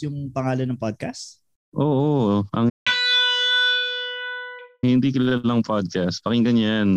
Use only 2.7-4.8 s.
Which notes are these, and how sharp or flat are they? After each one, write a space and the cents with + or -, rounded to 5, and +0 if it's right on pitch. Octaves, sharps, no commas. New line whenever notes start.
B4 +5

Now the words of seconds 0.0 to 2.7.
yung pangalan ng podcast. Oo, oo, ang